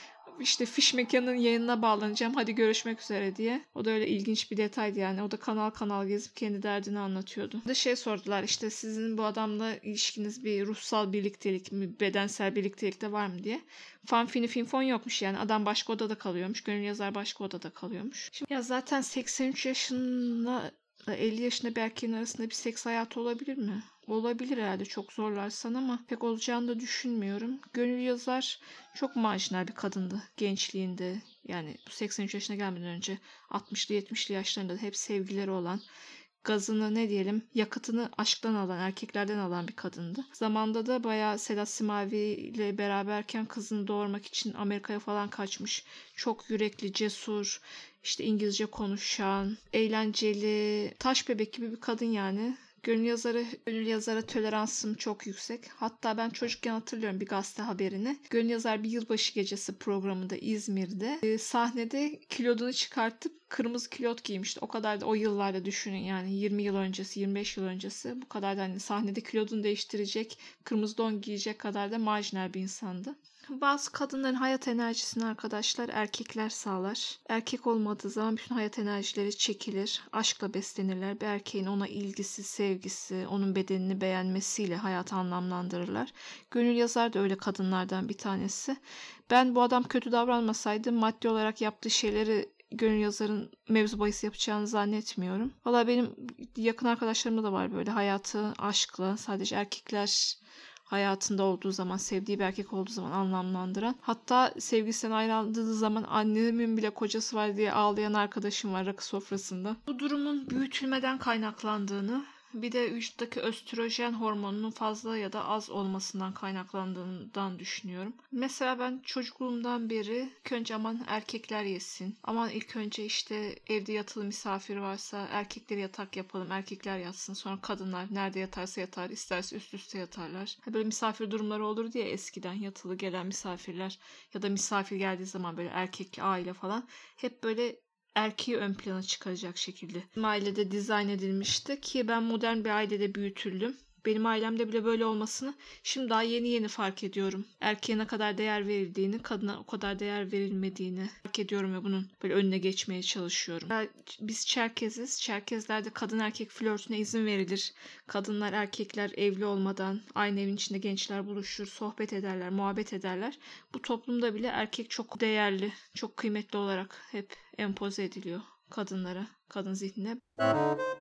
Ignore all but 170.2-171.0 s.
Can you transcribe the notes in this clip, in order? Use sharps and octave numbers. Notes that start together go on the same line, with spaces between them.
A2 C4 C#5 E5 F#6
D3 D#4
C5